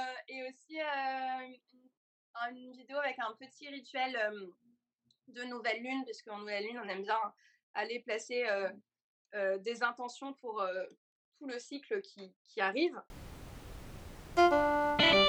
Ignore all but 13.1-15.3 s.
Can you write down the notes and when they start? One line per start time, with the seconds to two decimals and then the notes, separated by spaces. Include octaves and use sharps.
14.38 F4
14.51 D4
15.00 D4 E4
15.13 G3 D5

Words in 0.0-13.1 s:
et aussi une, vidéo avec un petit rituel de nouvelle lune, puisque en nouvelle lune, on aime bien aller placer des intentions pour tout le cycle qui, qui arrive.